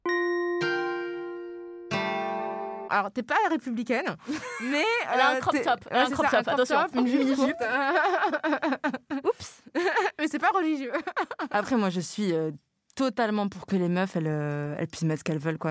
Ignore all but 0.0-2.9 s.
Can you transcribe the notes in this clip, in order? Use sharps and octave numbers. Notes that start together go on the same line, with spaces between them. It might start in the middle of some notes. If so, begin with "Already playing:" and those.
F4 A#6
A#4 G5 C6
G3 A3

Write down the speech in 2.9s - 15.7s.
Alors, t'es pas républicaine, mais. Elle a un euh, crop top, Ouais, un c'est crop ça, top, attention. une Une mini-jupe. Oups Mais c'est pas religieux. Après, moi, je suis euh, totalement pour que les meufs, elles, elles puissent mettre ce qu'elles veulent, quoi.